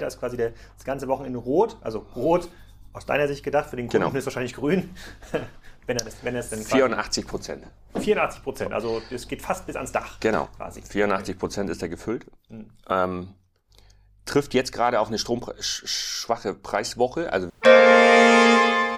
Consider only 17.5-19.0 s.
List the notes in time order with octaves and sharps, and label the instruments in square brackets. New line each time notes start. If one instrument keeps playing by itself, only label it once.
[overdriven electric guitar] A#3 [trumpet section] G#4 A4 C6 [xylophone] C5 D#5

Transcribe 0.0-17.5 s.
Da ist quasi der, das ganze Wochenende rot, also rot aus deiner Sicht gedacht, für den Kunden genau. ist wahrscheinlich grün. wenn er das, wenn er es denn 84 Prozent. 84 Prozent, also es geht fast bis ans Dach. Genau. Quasi. 84 Prozent ist er gefüllt. Mhm. Ähm, trifft jetzt gerade auf eine stromschwache Preiswoche. Also